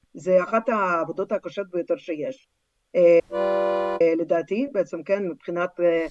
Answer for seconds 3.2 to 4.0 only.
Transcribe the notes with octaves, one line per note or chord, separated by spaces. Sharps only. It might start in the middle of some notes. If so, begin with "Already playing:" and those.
G3 F4 B4 D5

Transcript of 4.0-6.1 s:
לדעתי, בעצם כן, מבחינת... Uh,